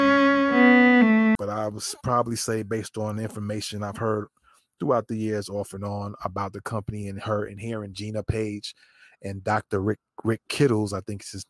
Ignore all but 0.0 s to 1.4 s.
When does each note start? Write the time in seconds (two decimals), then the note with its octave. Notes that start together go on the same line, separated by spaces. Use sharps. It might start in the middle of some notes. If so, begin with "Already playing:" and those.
Already playing: C#4
0.51 B3
1.02 A3